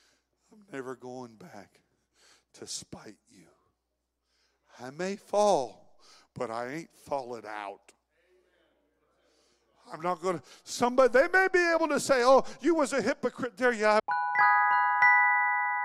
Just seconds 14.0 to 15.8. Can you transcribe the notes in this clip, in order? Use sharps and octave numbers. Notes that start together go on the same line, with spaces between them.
G#5 B5 F#6
B6
G#5 B5 D#6 F#6 G#6
B5 F#6
G#5 B5 F#6 B6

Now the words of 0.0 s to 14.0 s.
I'm never going back to spite you. I may fall, but I ain't falling out. I'm not going to. Somebody, they may be able to say, "Oh, you was a hypocrite there." Yeah, I